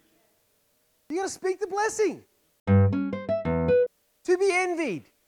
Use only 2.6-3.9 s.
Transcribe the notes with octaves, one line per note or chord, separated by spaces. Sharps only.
G2
C#4
C5
E5
E2
B4